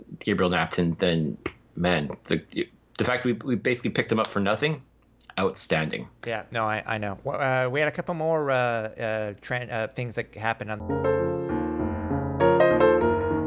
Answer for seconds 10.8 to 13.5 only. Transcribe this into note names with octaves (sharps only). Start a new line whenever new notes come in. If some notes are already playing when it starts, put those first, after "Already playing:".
Already playing: F1
C#3 A#4
A4 C5
F3
D#2
F1
C#3
F3 A#4 C#5
C5 D#5
D#2
A4 C5
F#1 A#4
A#4
D#3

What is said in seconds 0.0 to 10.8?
Gabriel Knapton, then man, the the fact we we basically picked him up for nothing, outstanding. Yeah, no, I, I know. Well, Uh, we had a couple more uh, uh, tran- uh, things that happened on